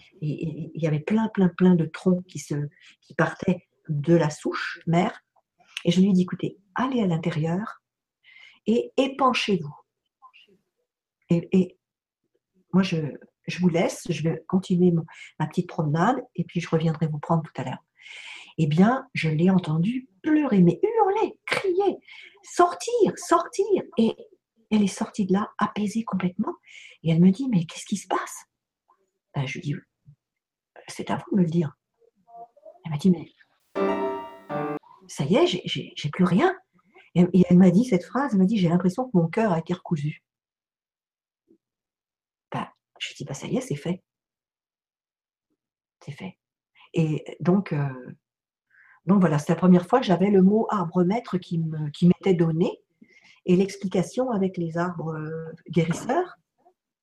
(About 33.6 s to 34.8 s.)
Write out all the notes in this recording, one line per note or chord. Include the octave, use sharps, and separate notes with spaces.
G3 C4 D4 E4 G4
E5 A#5
D3 D#3 D4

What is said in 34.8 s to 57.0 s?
ça y est, j'ai plus rien. Et, elle m'a dit cette phrase, elle m'a dit, j'ai l'impression que mon cœur a été recousu. Ben, je lui dis, bah, ça y est, c'est fait. C'est fait. Et donc, euh, donc voilà, c'est la première fois que j'avais le mot arbre maître qui m'était donné et l'explication avec les arbres euh, guérisseurs,